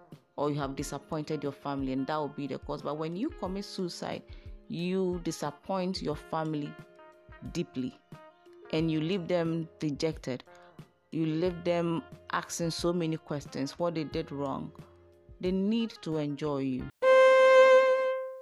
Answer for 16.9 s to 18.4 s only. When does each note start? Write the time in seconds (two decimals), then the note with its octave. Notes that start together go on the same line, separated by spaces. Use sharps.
17.04 C5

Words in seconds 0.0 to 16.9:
or you have disappointed your family, and that will be the cause. But when you commit suicide, you disappoint your family deeply, and you leave them dejected. You leave them asking so many questions what they did wrong. They need to enjoy you.